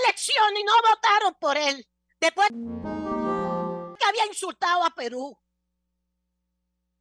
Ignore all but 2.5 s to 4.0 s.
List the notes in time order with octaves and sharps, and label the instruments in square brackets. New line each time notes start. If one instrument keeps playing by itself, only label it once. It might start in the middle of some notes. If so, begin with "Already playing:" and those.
Already playing: [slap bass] A#3
[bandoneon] F2
[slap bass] G#3 [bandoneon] D#4
[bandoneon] G4
[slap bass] A#3
[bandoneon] F3
[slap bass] G#3